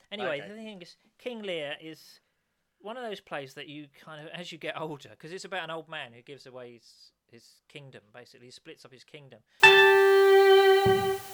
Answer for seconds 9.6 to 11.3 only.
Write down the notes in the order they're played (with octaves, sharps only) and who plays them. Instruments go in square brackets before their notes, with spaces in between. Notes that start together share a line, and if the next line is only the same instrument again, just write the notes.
[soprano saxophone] G4 [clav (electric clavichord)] A5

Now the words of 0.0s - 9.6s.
Anyway, Okay. the thing is, King Lear is one of those plays that you kind of, as you get older, because it's about an old man who gives away his, his kingdom. Basically, he splits up his kingdom,